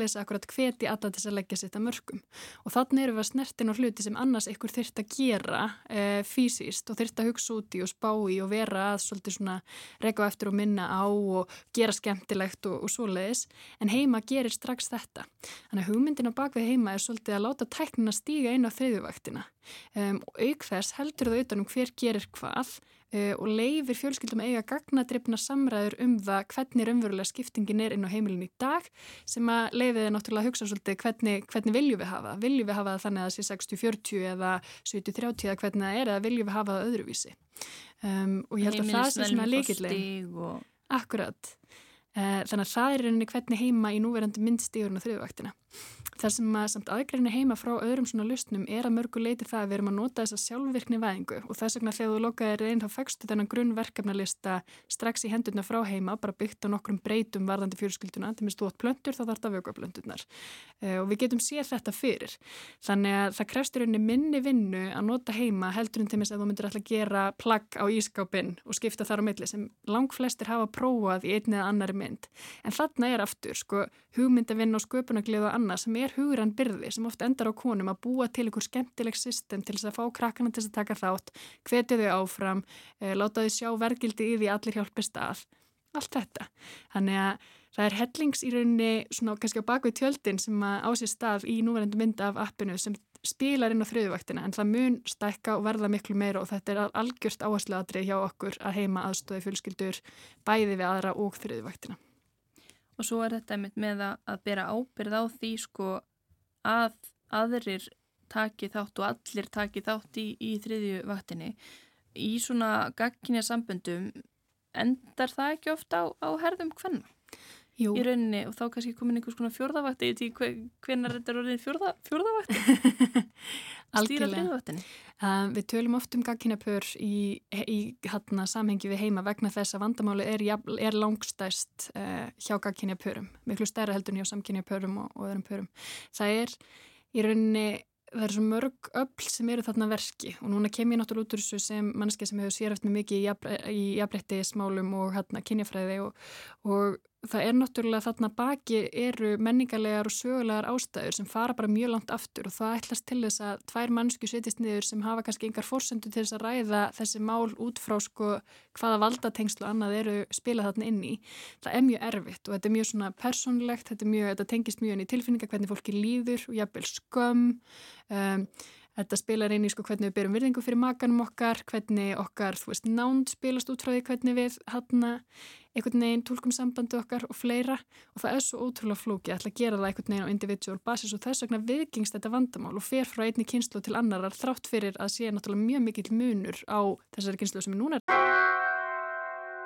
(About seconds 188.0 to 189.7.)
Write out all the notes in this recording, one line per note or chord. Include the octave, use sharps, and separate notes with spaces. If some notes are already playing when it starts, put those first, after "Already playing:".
F#4 C5 E5 G5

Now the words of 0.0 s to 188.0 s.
þess að akkurat hveti alla þess að leggja sitt að mörgum. Og þannig eru við að snertin á hluti sem annars ykkur þurft að gera e, fysiskt og þurft að hugsa út í og spá í og vera að svolítið svona rega eftir og minna á og gera skemmtilegt og, og svoleiðis. En heima gerir strax þetta. Þannig að hugmyndin á bakvið heima er svolítið að láta tæknina stíga inn á þriðjuvaktina. Um, og auk þess heldur það utanum hver gerir hvað og leifir fjölskyldum eiga gagnadrifna samræður um það hvernig raunverulega skiptingin er inn á heimilin í dag sem að leifið er náttúrulega að hugsa svolítið hvernig, hvernig viljum við hafa viljum við hafa það þannig að það sé 60-40 eða 70-30 eða hvernig það er eða viljum við hafa það öðruvísi? Um, og ég held að það sé svona leikilleg og... Akkurat. Uh, þannig að það er rauninni hvernig heima í núverandi myndstíðurinn og þriðvaktina Það sem að samt aðgreina heima frá öðrum svona lustnum er að mörgu leiti það að við erum að nota þessa sjálfvirkni væðingu. Og þess vegna þegar þú lokaðir einn þá fegstu þennan grunnverkefnalista strax í hendurna frá heima, bara byggt á nokkrum breytum varðandi fjölskylduna, til minnst þú átt plöntur þá þarf það að vöka plönturnar uh, og við getum séð þetta fyrir. Þannig að það krefstur unni minni vinnu að nota heima heldur en til minnst að þú myndir alltaf gera plagg á ískápin og skipta þar á milli sem lang mynd. Annað sem er hugrann byrði sem oft endar á konum að búa til einhver skemmtileg system til þess að fá krakkana til þess að taka þátt, hvetja þau áfram, e, láta þau sjá vergildi í því allir hjálpist að. Allt þetta. Þannig að það er hellings í rauninni svona kannski á bakvið tjöldin sem að á sér stað í núverendum mynda af appinu sem spilar inn á þriðuvaktina en það mun stækka og verða miklu meira og þetta er algjörst áherslu aðrið hjá okkur að heima aðstóði fjölskyldur bæði við aðra og þriðuvaktina. Og svo er þetta með að, að bera ábyrð á því sko að aðrir taki þátt og allir taki þátt í, í þriðjuvaktinni í svona gagginja samböndum endar það ekki ofta á, á herðum hvenna? Jú. í rauninni og þá kannski komin einhvers konar fjórðavakti í tí hvenar þetta er orðin fjórða, fjórðavakti stýra hliðvaktinni uh, Við tölum oft um gagkinapör í, í hérna, samhengi við heima vegna þess að vandamáli er, er langstæst uh, hjá gagkinapörum miklu stærra heldur en hjá samkynapörum og, og öðrum pörum. Það er í rauninni það eru svo mörg öll sem eru þarna verki og núna kem ég náttúrulega út úr þessu sem mannski sem hefur sérhæft mig mikið í jafnbretti smálum og hérna kynjafræði og, og það er náttúrulega þarna baki eru menningarlegar og sögulegar ástæður sem fara bara mjög langt aftur og það ætlast til þess að tvær mannsku setjast niður sem hafa kannski yngar fórsendu til þess að ræða þessi mál út frá sko hvaða valdatengslu annað eru spilað þarna inn í. Það er mjög erfitt og þetta er mjög svona personlegt, þetta, mjög, þetta tengist mjög inn í tilfinninga hvernig fólki líður og jafnvel skömm um, Þetta spilar inn í sko hvernig við byrjum virðingu fyrir makanum okkar, hvernig okkar, þú veist, nánd spilast út frá því hvernig við hann einhvern veginn tólkum sambandi okkar og fleira og það er svo ótrúlega flóki að gera það einhvern veginn á individual basis og þess vegna viðgingst þetta vandamál og fer frá einni kynslu til annarar þrátt fyrir að sé náttúrulega mjög mikill munur á þessari kynslu sem er núna